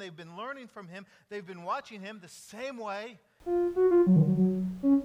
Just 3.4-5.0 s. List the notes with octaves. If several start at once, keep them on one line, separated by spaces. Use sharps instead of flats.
F4
F#4
F4
F#3
D#3
F#3
F#3
C#4